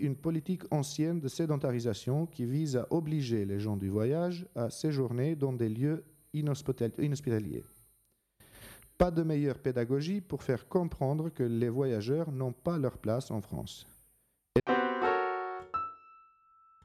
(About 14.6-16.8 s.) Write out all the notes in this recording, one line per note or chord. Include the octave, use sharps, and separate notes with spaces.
B3 C4 F#4 G4 G5
F#4 A4 A#4 C#5
E6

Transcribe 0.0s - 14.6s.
une politique ancienne de sédentarisation qui vise à obliger les gens du voyage à séjourner dans des lieux inhospitaliers. Pas de meilleure pédagogie pour faire comprendre que les voyageurs n'ont pas leur place en France. Et